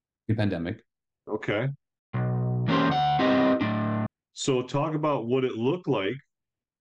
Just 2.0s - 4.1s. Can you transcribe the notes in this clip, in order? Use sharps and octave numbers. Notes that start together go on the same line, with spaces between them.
B1
E3 A#3 C#4 G4 C5
D2 F#5
B3 C4 E4 G4 D#5
A2 D4